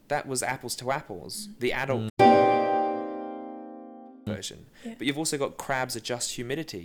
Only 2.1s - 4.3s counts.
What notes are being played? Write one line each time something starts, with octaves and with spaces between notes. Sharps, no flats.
A#3 C4 D#4 G4 B4 D5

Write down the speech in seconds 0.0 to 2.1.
That was apples to apples, the adult Mm.